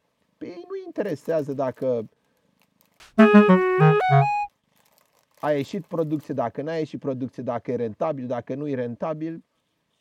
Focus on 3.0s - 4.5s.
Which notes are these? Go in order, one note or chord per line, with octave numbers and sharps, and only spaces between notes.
A3 G#4
G#3
F#3 F#4
D#3 G#4
F#5
C#3
G#5